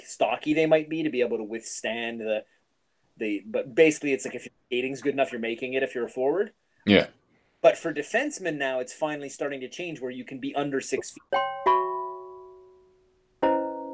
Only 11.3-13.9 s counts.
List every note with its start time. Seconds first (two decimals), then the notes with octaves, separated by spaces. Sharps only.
11.33 C#5 G5 C6
11.66 F#4 E5 B5 C#6
13.42 C#4 E4 B4 C5 D#5 A#5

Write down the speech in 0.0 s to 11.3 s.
stocky they might be to be able to withstand the the. But basically, it's like if your skating's good enough, you're making it if you're a forward. Yeah, But for defensemen now, it's finally starting to change where you can be under six feet.